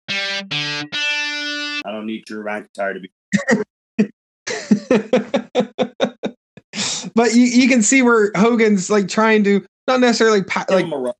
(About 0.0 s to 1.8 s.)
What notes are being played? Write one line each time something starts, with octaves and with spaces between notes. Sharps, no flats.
G3
D3
D4